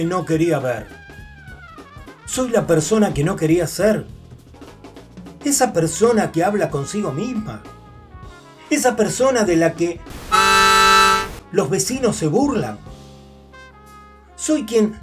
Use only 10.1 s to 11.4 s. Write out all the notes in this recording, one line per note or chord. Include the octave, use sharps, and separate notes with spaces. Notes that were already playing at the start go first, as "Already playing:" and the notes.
G3 A4 E6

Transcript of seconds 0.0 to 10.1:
no quería ver. Soy la persona que no quería ser. Esa persona que habla consigo misma. Esa persona de la que